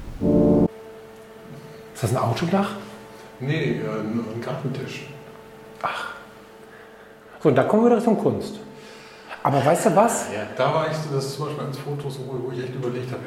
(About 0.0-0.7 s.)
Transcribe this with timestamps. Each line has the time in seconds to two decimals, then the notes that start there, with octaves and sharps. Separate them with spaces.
0.21 F#2 D3 F3 A3 D4